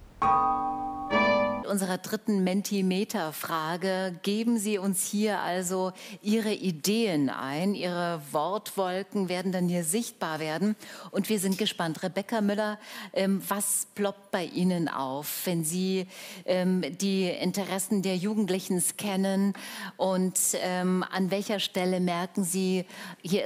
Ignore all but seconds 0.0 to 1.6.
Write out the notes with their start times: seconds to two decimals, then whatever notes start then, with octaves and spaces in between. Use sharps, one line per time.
0.22 D3 B3 G5 C#6 D#6
1.11 G#2 A3 B3 D5